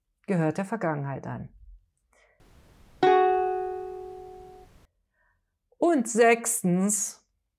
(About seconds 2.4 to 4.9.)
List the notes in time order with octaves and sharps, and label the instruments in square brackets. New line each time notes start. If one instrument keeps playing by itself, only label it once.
[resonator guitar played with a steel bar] F#4 G#4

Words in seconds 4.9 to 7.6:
Und sechstens,